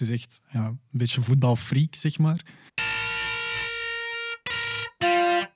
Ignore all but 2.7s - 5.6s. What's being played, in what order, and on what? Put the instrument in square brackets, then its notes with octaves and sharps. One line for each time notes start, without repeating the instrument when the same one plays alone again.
[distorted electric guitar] A#4 A5
A#4 B4
[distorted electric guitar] G3 [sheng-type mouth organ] F4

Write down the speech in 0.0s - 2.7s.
Dus echt ja, een beetje voetbalfreak, zeg maar.